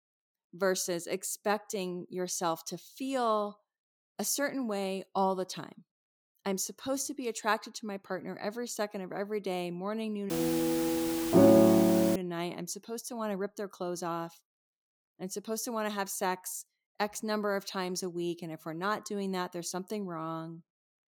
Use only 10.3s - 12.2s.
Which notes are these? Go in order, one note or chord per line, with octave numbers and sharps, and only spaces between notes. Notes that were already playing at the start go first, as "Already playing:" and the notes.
Already playing: E3 B3
A2 F#3 C#4 F#4 C#5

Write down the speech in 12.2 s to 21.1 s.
and night. I'm supposed to want to rip their clothes off. I'm supposed to want to have sex X number of times a week. And if we're not doing that, there's something wrong.